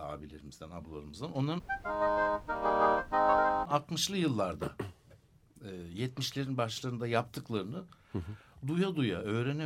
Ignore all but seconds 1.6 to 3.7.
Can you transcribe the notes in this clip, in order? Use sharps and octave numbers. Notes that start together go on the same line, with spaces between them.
G5
G#3 D#4 F5
D#5
C5
G3 A#3 D#4 A#4
G#4
G#4
C5
G#3 C4 D#4 D#5
C#5
A#4
C5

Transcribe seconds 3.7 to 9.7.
60'lı yıllarda e, 70'lerin başlarında yaptıklarını hı hı. duya duya, öğrene